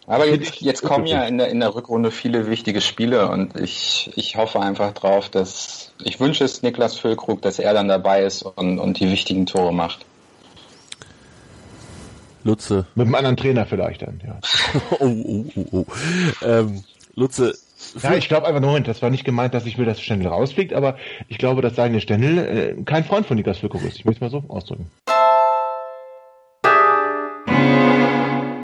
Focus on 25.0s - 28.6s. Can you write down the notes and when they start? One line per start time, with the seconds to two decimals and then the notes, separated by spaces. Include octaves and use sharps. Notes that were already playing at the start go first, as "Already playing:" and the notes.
25.07 C5 E5 A5
26.64 D4 G4 G#4 E5
27.47 C#3 B3 D4 F4 G#4 C5